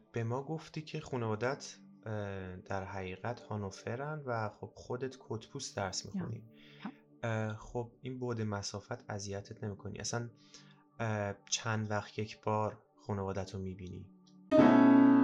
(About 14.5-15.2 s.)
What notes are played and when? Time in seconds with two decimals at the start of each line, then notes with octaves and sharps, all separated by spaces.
14.51 D#4
14.57 B2 A3 C#4 E4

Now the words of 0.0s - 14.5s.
به ما گفتی که خانوادت در حقیقت هانوفرن و خب خودت کتپوس درس میخونی خب این بعد مسافت اذیتت نمیکنی اصلا اه، چند وقت یک بار خانوادت رو میبینی